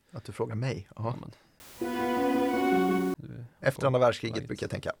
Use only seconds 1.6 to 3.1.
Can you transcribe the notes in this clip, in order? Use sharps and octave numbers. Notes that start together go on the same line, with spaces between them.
B3 F4 B4
F4
C#4
F4
C#4 F#4 F#5
F#3
F#3